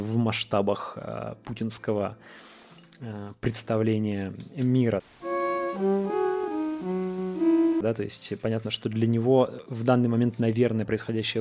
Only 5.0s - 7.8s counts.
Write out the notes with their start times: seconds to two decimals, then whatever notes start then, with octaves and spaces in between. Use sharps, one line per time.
5.23 F4 C#5
5.76 G3 G4
6.08 F#4 G#4
6.51 D#4
6.85 F#3
7.35 D#4 E4